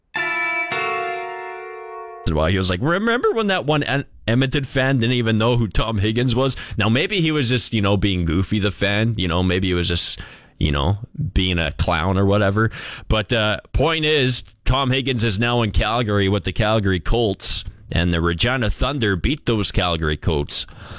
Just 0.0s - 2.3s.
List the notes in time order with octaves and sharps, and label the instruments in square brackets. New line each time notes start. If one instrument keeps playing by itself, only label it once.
[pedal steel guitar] E4 F4 A5
F#4 A4 A#4 F5